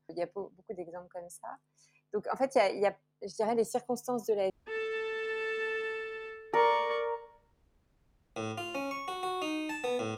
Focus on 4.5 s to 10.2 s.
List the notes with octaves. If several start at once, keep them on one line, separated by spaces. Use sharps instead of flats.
A4 A5
A#4 D5 C#6
A2
F4
C#4
C#6
F#4
F#4
D#4
A5
B3
A2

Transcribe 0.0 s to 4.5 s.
Il y a beaucoup d'exemples comme ça. Donc en fait, il y a, il y a, je dirais, les circonstances de la